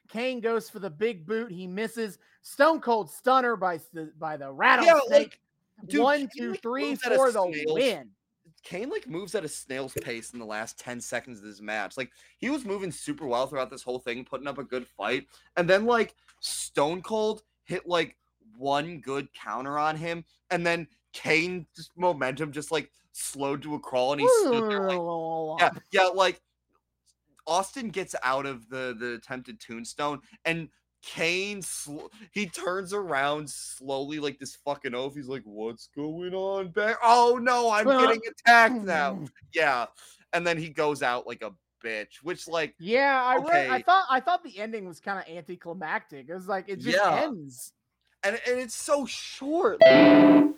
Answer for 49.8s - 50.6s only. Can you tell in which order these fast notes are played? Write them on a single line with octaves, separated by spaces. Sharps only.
E5 C5 G4 D4 D#4